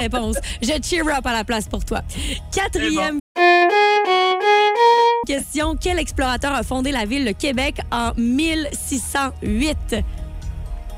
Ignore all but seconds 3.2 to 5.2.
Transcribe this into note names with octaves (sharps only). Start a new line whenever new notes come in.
F4
G#4
F#4
G#4
A#4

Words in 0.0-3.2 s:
réponse. Je cheer up à la place pour toi. Quatrième